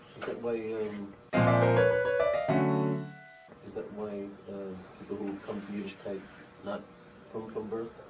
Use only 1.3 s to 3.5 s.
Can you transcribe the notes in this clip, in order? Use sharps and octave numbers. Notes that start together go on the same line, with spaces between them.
A#2 F3 G#3 C4 D#5 F5
D5 E5
A#4 C5
B4 C#5
B4 C#5
B4 C#5
D5 E5
D#5 F5
D3 F#3 A3 C#4 E5 F#5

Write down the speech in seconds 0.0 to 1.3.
Is that why? Um,